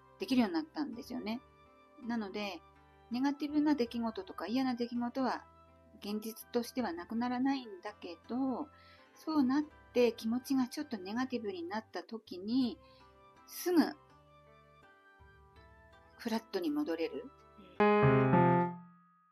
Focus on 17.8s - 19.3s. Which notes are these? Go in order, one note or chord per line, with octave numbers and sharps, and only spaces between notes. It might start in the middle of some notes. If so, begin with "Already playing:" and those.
Already playing: G#3 G#5
C3
F3